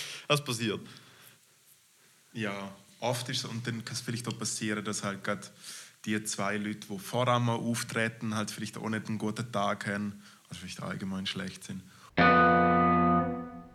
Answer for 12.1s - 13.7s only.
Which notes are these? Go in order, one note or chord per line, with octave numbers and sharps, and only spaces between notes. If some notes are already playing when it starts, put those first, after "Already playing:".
F2 B3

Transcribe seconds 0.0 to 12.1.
das passiert. Ja, oft ist es, und dann kann es vielleicht auch passieren, dass halt gerade die zwei Leute, die voran mal auftreten, halt vielleicht auch nicht einen guten Tag haben, also vielleicht allgemein schlecht sind.